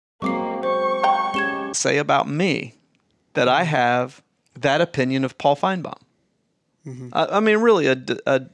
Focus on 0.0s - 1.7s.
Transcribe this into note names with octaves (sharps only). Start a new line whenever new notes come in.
F#3 G#3 A#3 C4 C#6 D6 C7
C5 C#6
G5 A#5
G#3 C#4 G4 G#6 E7 G7